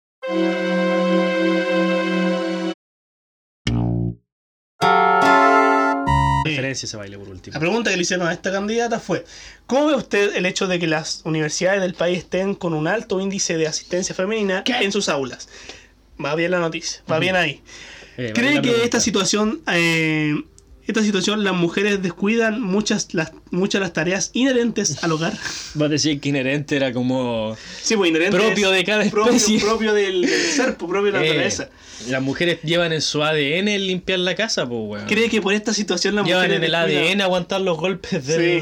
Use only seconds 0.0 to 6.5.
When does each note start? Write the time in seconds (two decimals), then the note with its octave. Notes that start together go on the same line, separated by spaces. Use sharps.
0.24 F#3 E4 C5 F#5
3.67 A#1
4.82 F#3 G4 A4 F5
5.22 C#4 F4 E5 A5
6.07 C#2 A#5 B5